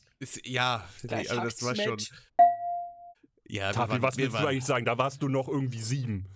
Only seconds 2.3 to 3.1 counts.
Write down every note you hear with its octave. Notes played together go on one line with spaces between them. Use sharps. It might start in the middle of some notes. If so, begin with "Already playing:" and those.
F5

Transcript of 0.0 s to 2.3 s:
ist, ja, Gleich also das war schon.